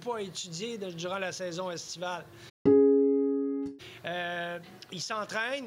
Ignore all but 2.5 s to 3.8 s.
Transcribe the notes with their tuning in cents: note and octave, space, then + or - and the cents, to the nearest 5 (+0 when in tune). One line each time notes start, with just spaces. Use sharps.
C#4 +0 G#4 +0